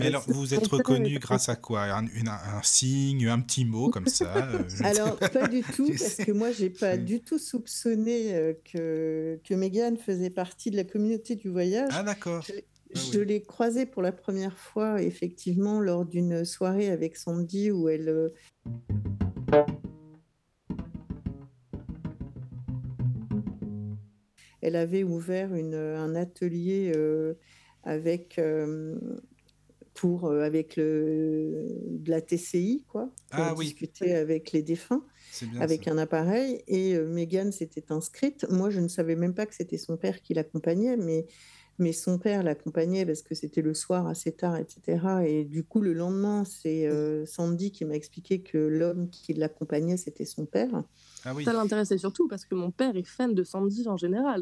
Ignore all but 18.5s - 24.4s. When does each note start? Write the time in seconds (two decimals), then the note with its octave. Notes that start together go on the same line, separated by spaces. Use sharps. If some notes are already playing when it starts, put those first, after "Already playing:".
18.66 A#2
18.89 G#2
19.05 G2
19.21 F#2
19.36 C3
19.48 C#3
19.52 D3
19.68 D3
19.84 D#3
20.70 D#3
20.78 E3
20.94 D#3
21.10 D3
21.26 C#3
21.73 D3
21.89 D#3
22.05 D#3
22.20 C#3
22.36 C3
22.52 B2
22.68 C3
22.84 C3
22.99 B2
23.15 A2
23.31 G#2
23.47 F#2
23.62 G#2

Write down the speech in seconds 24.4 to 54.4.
elle avait ouvert une, un atelier euh, avec, euh, pour, euh, avec le, de la TCI, quoi, pour Ah oui. discuter avec les défunts avec ça. un appareil et euh, Megan s'était inscrite. Moi, je ne savais même pas que c'était son père qui l'accompagnait, mais, mais son père l'accompagnait parce que c'était le soir assez tard, etc. Et du coup, le lendemain, c'est euh, Sandy qui m'a expliqué que l'homme qui l'accompagnait, c'était son père. Ah oui. Ça l'intéressait surtout parce que mon père est fan de Sandy en général.